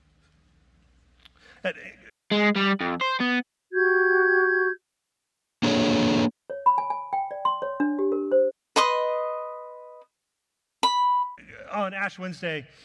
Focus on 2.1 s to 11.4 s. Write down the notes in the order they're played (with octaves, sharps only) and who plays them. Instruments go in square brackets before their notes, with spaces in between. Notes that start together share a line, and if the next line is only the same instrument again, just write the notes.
[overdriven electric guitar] G#3
G3
F2
C5
B3
[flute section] F#4 G4 G6 G#6
[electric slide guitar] A#3 D4 G#4 A4 C#5
[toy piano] C#5
B5
G#5
G#5
G5
D5
C6
C#5
D4
G4
A#4
C5
[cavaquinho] B4 D#5 C6 D#6
B5